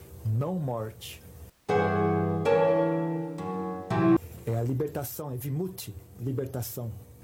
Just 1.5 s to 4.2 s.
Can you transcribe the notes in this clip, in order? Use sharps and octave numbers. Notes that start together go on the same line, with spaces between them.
G2 E3 G#4 B4 C5 F#5
D3 E3 A#4 C#5 A5
F#2
C3 E3 F#3 C4 G4